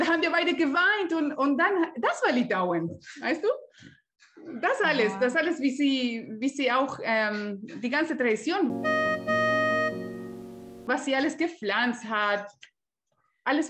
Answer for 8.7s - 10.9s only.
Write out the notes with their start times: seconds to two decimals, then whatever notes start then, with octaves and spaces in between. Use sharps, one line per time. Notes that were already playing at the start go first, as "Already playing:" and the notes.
Already playing: A#2 F#3 A#3 C#4
8.84 A#3 D#5
9.05 F#3
9.27 A#2 D#5
9.48 C#4
9.70 A#3
9.92 F#3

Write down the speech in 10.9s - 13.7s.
was sie alles gepflanzt hat, alles,